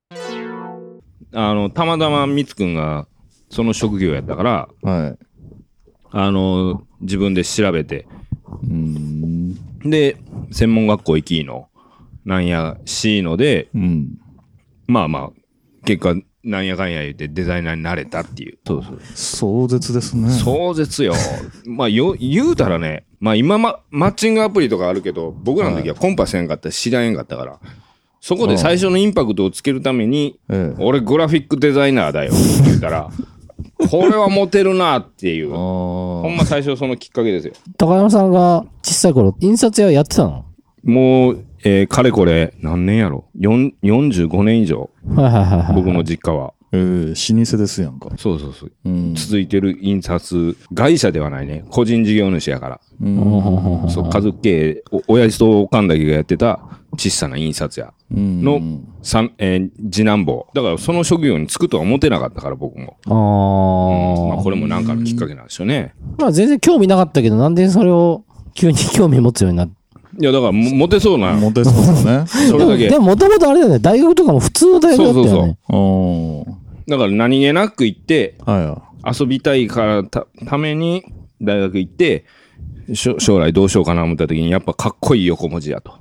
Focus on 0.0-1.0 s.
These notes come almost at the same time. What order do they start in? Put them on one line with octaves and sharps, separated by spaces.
F3 B4 A4 F#4 A#3